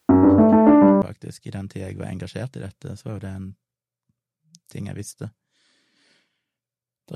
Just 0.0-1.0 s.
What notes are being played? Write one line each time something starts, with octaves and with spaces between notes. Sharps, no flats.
F#2
G2
A3
A3
D4
G3